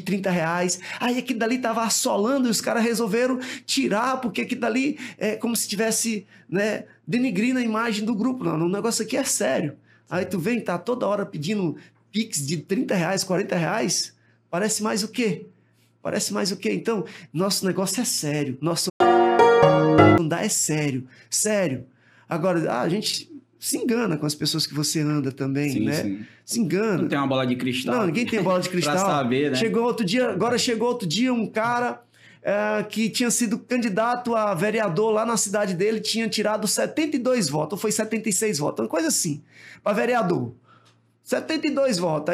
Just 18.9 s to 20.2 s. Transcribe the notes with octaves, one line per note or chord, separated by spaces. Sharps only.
F#3 A#3 F4
A#4
D#3 C#5
G#2 F4 G#4 E5 F5